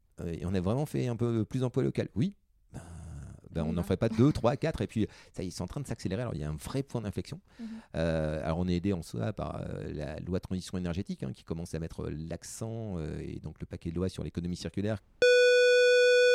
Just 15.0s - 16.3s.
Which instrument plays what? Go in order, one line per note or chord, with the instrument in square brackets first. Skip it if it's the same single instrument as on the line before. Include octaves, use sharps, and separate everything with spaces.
[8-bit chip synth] B4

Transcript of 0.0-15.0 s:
Euh, et on a vraiment fait un peu plus d'emploi local. Oui. Ben, ben, on n'en ferait pas deux, trois, quatre, et puis ça, ils sont en train de s'accélérer. Alors il y a un vrai point d'inflexion. Mhm. Euh, alors on est aidé en soi par euh, la loi de transition énergétique hein, qui commence à mettre l'accent euh, et donc le paquet de lois sur l'économie circulaire